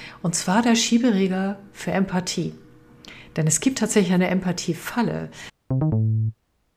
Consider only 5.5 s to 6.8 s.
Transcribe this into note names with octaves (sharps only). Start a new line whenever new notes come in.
C3
D#3
A2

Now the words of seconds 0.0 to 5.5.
und zwar der Schieberegler für Empathie. Denn es gibt tatsächlich eine Empathiefalle.